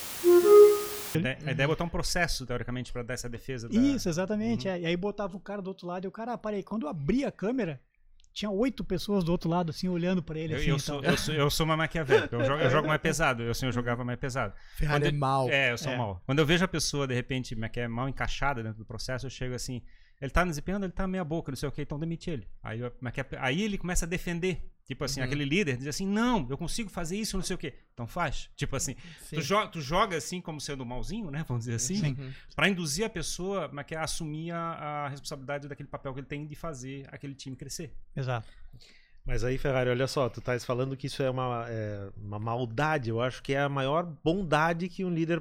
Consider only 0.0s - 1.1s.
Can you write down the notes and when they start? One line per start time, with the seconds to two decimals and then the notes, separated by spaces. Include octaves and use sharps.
0.24 F4
0.43 G#4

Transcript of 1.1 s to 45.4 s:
ideia, a ideia, a ideia é botar um processo, teoricamente, para dar essa defesa. Da... Isso, exatamente. Uhum. É. E aí botava o cara do outro lado e o cara, ah, parei, quando eu abri a câmera, tinha oito pessoas do outro lado, assim, olhando para ele. Eu, assim, eu, sou, eu, sou, eu sou uma maquiavélica, eu jogo, eu jogo mais pesado. Eu, assim, eu jogava mais pesado. Ferrari Quando é mal. É, eu sou é. mal. Quando eu vejo a pessoa, de repente, que é mal encaixada dentro do processo, eu chego assim, ele tá desempenhando, ele tá meia boca, não sei o que, então demite ele. Aí, aí ele começa a defender. Tipo assim, uhum. aquele líder diz assim: não, eu consigo fazer isso, não sei o quê. Então faz. Tipo assim, tu, jo tu, joga assim como sendo malzinho, né? Vamos dizer assim, uhum. para induzir a pessoa a assumir a, a, responsabilidade daquele papel que ele tem de fazer aquele time crescer. Exato. Mas aí, Ferrari, olha só, tu estás falando que isso é uma, é uma maldade. Eu acho que é a maior bondade que um líder